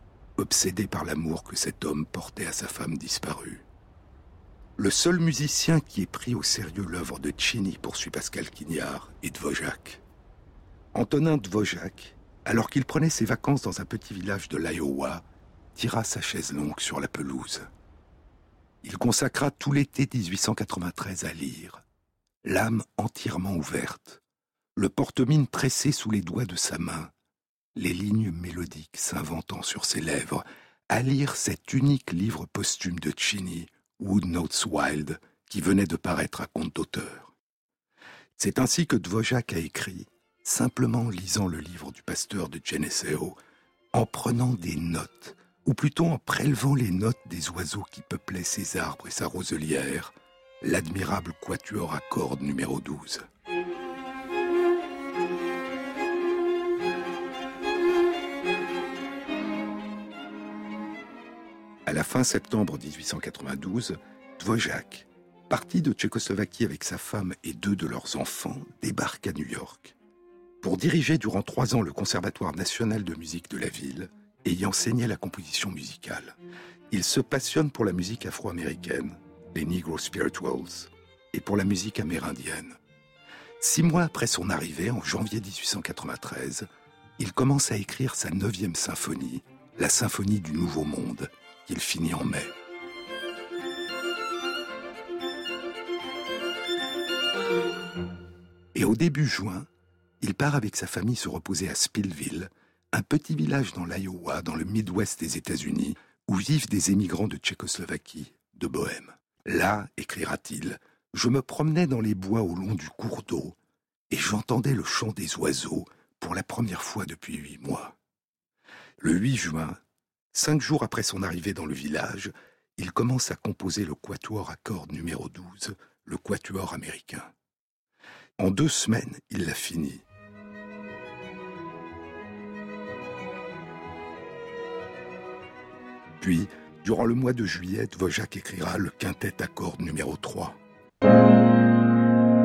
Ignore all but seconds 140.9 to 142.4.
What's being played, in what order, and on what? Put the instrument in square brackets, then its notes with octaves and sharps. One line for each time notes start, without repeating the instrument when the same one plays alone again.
[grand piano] A#2 G#3 C4 C5